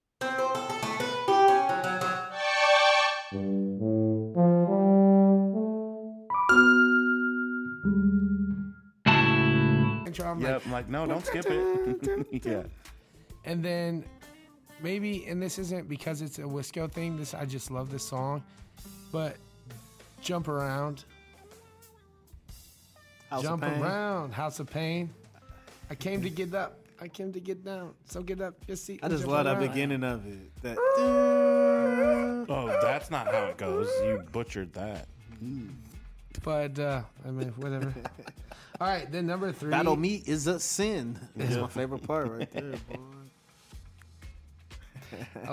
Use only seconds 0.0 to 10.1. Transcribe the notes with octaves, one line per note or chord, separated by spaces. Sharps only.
C4
C5
A4
A4
A3
B4
G4
C#4
F#3
F#3
F#3
D5 G5 A5 C#6
G2
A2
F3
G3
A3
B5 D6
B3 F#4 F6
D#2 G3 G#3
C#2 A2 E4 F#4 A5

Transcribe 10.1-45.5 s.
intro. I'm Yep, like, I'm like no, don't skip it. yeah, and then maybe, and this isn't because it's a Wisco thing. This I just love this song, but jump around, House of jump Pain. around, House of Pain. I came to get up. I came to get down. So get up, your see. I just love that around. beginning of it. That Oh, that's not how it goes. You butchered that. But uh, I mean, whatever. All right, then number three. battle me is a sin. That's my favorite part right there, boy. I